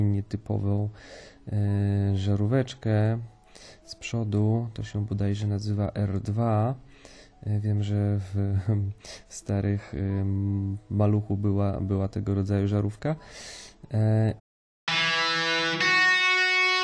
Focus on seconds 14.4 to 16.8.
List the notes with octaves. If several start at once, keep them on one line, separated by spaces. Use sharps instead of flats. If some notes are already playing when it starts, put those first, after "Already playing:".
E3
F#4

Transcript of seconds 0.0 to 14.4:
nietypową e, żaróweczkę z przodu. To się bodajże nazywa R2. E, wiem, że w, w starych e, maluchu była, była tego rodzaju żarówka. E,